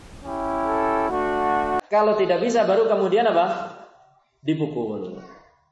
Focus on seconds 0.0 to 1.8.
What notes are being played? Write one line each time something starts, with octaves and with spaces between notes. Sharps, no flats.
C#4 E4 G4
A4
A3 D4 F#4